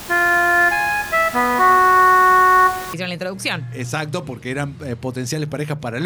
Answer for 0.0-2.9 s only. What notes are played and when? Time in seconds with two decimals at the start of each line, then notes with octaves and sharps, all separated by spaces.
0.09 F4
0.71 G#5
1.12 E5
1.34 B3
1.59 F#4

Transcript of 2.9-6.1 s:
hicieron la introducción. Exacto, porque eran eh, potenciales parejas para el